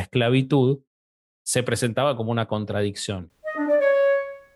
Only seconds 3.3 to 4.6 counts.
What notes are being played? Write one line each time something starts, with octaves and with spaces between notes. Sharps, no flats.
D#5
D4
D5
C#5